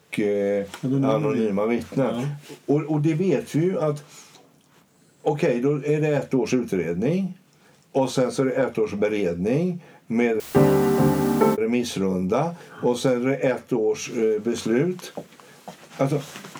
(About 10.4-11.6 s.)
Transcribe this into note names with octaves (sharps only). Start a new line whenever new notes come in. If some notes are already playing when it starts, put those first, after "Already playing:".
D#2 D3 G3 C4 G4
D#2 D3 G3 C4
G3 A3 C4 A4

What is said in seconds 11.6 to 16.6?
remissrunda och sen är det ett års eh, beslut. Alltså,